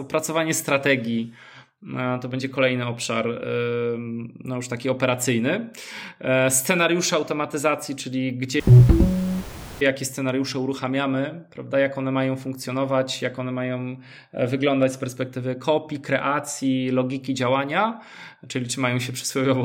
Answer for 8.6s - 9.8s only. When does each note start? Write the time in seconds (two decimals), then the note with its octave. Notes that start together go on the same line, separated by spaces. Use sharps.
8.67 B2
8.78 F#3
8.89 E4
9.00 F#3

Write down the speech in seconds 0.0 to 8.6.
Opracowanie strategii, to będzie kolejny obszar, no już taki operacyjny. E, scenariusze automatyzacji, czyli gdzie